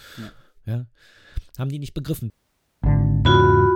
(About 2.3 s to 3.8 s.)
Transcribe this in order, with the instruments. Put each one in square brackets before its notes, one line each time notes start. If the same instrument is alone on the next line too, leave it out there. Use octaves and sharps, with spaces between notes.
[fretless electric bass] G#1 D3
[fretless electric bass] E2 G#2 C#3 [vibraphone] F4 F#4 B5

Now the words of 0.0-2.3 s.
Ja. ja. Haben die nicht begriffen.